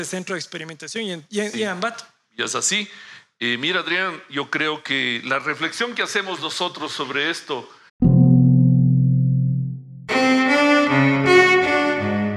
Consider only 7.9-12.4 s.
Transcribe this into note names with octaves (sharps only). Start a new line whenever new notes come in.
C3 F3 B3
C4
D4
C#3
F#4
D4
G#2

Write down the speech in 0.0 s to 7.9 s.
centro de experimentación y en, y Ambato. Y es así. Eh, mira, Adrián, yo creo que la reflexión que hacemos nosotros sobre esto,